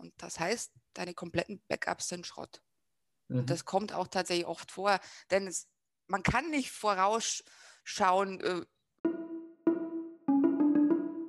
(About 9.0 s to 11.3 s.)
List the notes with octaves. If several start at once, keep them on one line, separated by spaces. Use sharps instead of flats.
E4
E4
C#4
E4
D4
D4
E4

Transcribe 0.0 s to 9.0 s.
Und das heißt, deine kompletten Backups sind Schrott. Mhm. Das kommt auch tatsächlich oft vor, denn es, man kann nicht vorausschauen, äh,